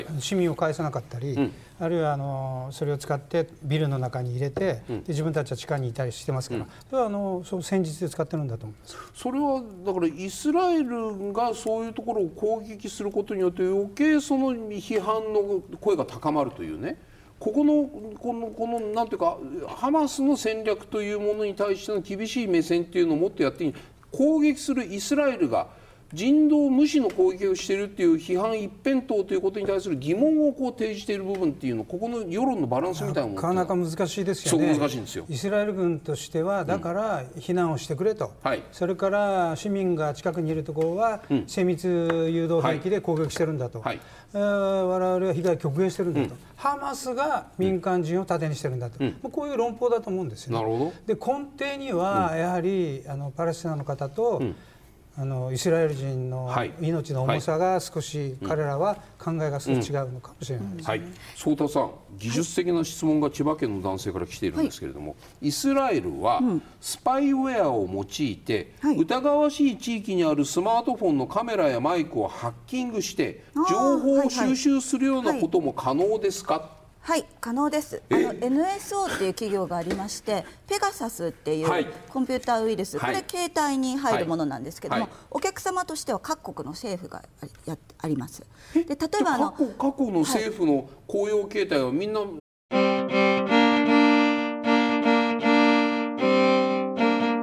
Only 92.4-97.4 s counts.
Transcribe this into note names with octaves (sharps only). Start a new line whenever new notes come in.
G3 C4
G3 C4
A#3 D4
A#3 D4
A#3 D4
A#3 D4
A#3 D4
G3 C4
A#3 D4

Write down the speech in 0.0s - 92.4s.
市民を返さなかったり、はい、あるいはあのそれを使ってビルの中に入れて、で自分たちは地下にいたりしてますから、それはあのそう戦術で使ってるんだと思います。それはだからイスラエルがそういうところを攻撃することによって余計その批判の声が高まるというね。ここのこのこのなんていうかハマスの戦略というものに対しての厳しい目線っていうのをもっとやっていい。攻撃するイスラエルが人道無視の攻撃をしているっていう批判一辺倒ということに対する疑問をこう提示している部分っていうのここの世論のバランスみたいななかなか難しいですよね。難しいんですよ。イスラエル軍としてはだから避難をしてくれと、うん。はい、それから市民が近くにいるところは精密誘導兵器で攻撃してるんだと、はい。えー、我々は被害極限してるんだと、うん、ハマスが民間人を盾にしてるんだと、うん、こういう論法だと思うんですよ、ね、なるほど。で根底にはやはり、あのパレスチナの方と、あのイスラエル人の命の重さが少し彼らは考えが少し違うのかもしれないですね、はい、相田さん技術的な質問が千葉県の男性から来ているんですけれども、はい、イスラエルはスパイウェアを用いて、疑わしい地域にあるスマートフォンのカメラやマイクをハッキングして情報を収集するようなことも可能ですか、はい可能です。あの NSO っていう企業がありましてペガサスっていう コンピューターウイルス、はい、これ携帯に入るものなんですけども、はい、お客様としては各国の政府がやあります。で例えばあの各国の政府の公用携帯はみんな